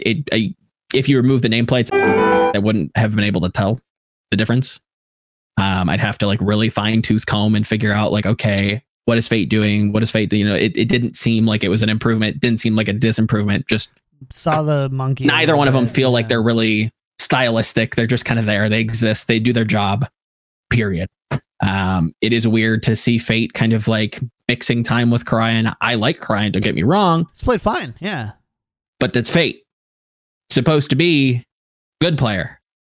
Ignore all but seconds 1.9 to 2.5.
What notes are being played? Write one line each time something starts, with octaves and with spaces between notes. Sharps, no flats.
G4
A2 G3 B3 A4
B4
G5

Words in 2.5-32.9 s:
I wouldn't have been able to tell the difference. Um, I'd have to like really fine tooth comb and figure out like, okay, what is Fate doing? What is Fate? You know, it, it didn't seem like it was an improvement. It didn't seem like a disimprovement. Just saw the monkey. neither one of them bit, feel like they're really stylistic. They're just kind of there. They exist. They do their job. Period. Um, it is weird to see Fate kind of like mixing time with Cryan. I like Cryan. Don't get me wrong, It's played fine. Yeah. but that's Fate. Supposed to be good player.